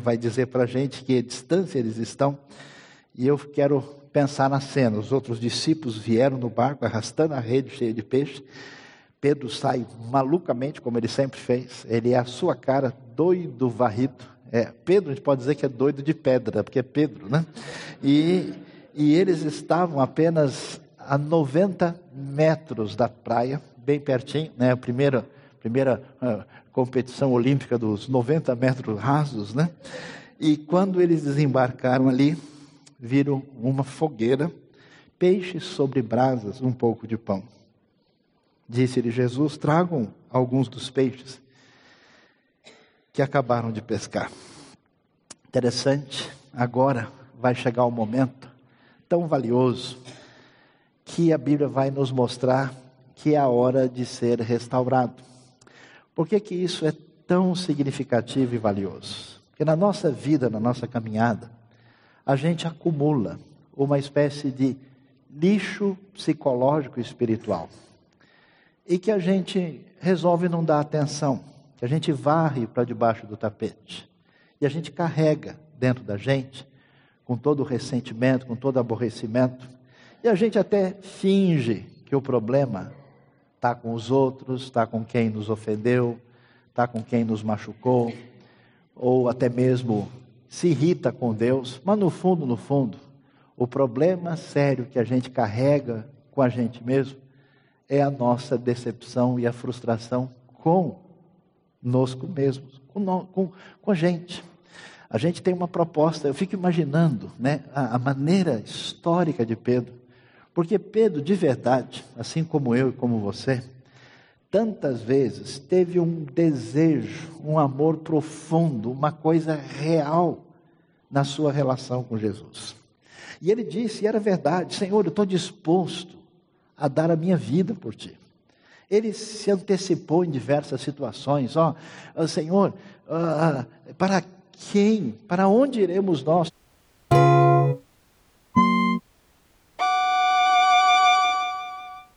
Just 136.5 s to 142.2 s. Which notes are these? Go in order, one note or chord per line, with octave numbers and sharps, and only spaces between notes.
C#3 F4 B4
F#3 A#3 C6
F#5 D6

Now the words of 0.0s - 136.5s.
vai dizer para a gente que distância eles estão. E eu quero pensar na cena. Os outros discípulos vieram no barco arrastando a rede cheia de peixe. Pedro sai malucamente, como ele sempre fez. Ele é a sua cara, doido, varrido. É, Pedro, a gente pode dizer que é doido de pedra, porque é Pedro, né? E, e eles estavam apenas a 90 metros da praia, bem pertinho, né? A primeira, primeira uh, competição olímpica dos 90 metros rasos, né? E quando eles desembarcaram ali, viram uma fogueira, peixes sobre brasas, um pouco de pão. Disse-lhe Jesus: Tragam alguns dos peixes que acabaram de pescar. Interessante, agora vai chegar o um momento tão valioso que a Bíblia vai nos mostrar que é a hora de ser restaurado. Por que, que isso é tão significativo e valioso? Porque na nossa vida, na nossa caminhada, a gente acumula uma espécie de lixo psicológico e espiritual e que a gente resolve não dar atenção, que a gente varre para debaixo do tapete. E a gente carrega dentro da gente, com todo o ressentimento, com todo o aborrecimento, e a gente até finge que o problema está com os outros, está com quem nos ofendeu, está com quem nos machucou, ou até mesmo se irrita com Deus, mas no fundo, no fundo, o problema sério que a gente carrega com a gente mesmo é a nossa decepção e a frustração conosco mesmos, com, com, com a gente. A gente tem uma proposta, eu fico imaginando né, a, a maneira histórica de Pedro, porque Pedro, de verdade, assim como eu e como você, tantas vezes teve um desejo, um amor profundo, uma coisa real na sua relação com Jesus. E ele disse, e era verdade: Senhor, eu estou disposto a dar a minha vida por ti. Ele se antecipou em diversas situações. Ó, oh, Senhor, uh, para quem, para onde iremos nós?